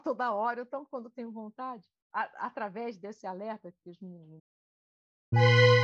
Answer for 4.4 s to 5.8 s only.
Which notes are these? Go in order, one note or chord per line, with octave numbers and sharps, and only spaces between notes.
A#2 B4 G#5 B5 C6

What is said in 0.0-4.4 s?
toda hora, eu tampo quando tenho vontade, a, através desse alerta que os meninos me